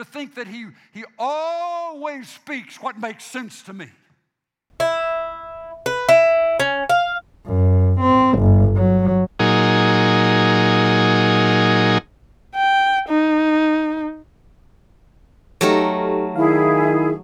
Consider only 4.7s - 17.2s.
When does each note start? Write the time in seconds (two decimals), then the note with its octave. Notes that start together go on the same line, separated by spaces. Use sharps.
4.80 E4
5.86 B4
6.09 E4
6.60 C#4
6.89 F5
7.46 F#2
8.01 C4
8.39 G1
8.76 F#3
9.39 A#2 F#3 D#4 G#4
12.55 G5
13.09 D#4
15.61 F#3 A3 D#4 G4 A4 A#4
16.36 D#3 E4 G#4 F5